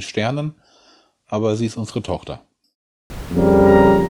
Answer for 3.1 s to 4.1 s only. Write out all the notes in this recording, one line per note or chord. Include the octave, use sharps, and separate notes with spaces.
F2 C#3 G3 A#3
A#5